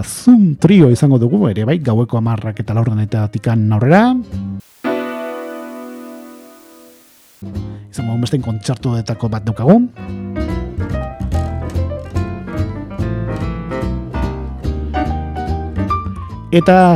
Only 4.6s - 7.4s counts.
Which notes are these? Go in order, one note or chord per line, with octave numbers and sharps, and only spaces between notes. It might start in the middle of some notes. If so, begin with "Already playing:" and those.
B3 D4 E4 F#4 B4